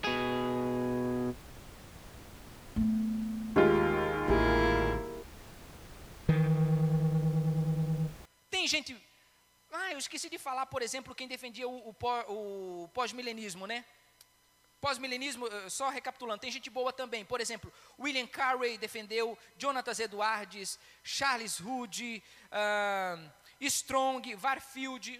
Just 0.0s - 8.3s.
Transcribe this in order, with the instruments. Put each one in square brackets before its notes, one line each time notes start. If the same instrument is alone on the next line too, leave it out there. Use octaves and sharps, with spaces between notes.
[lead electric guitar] B2 G#4
[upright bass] A3 B3
[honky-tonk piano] D#2 G#3 F4 [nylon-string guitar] D#4 G4
[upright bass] A1 D3 [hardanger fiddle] A#3 E4 [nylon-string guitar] G4 G#4
[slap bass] D#3 E3